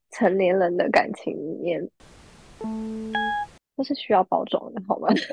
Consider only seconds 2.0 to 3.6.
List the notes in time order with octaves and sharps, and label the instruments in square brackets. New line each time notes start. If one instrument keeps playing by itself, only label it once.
[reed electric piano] A3 A4
[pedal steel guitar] G#5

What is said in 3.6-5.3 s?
都是需要包装的，好吗？